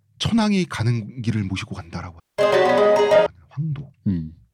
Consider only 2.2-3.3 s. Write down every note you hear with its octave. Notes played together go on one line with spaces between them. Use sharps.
G#3 C4 G#4
F#3 F#4 G4 A5
B3 C#4
G#3
G#4 A#5
F3 D#4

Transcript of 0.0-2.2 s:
천황이 가는 길을 모시고 간다라고